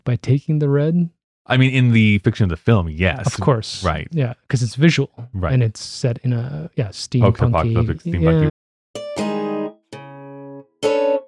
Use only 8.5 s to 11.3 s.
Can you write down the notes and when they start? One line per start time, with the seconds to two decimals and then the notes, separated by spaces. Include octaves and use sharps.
8.95 D5
9.16 D#3 G3 G#3 D#4 G#4
9.93 C#3
10.83 C#4 D4 A4 B4 C#5